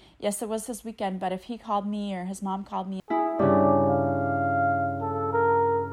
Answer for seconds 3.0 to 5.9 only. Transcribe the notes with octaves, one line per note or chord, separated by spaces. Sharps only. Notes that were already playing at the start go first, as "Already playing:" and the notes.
E4 G#4
G2 C#3 D5
F5
A4
A#4